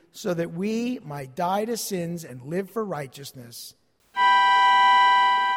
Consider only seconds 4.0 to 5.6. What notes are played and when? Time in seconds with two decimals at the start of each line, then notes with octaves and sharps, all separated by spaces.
4.17 G5 B5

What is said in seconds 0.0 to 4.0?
so that we might die to sins and live for righteousness.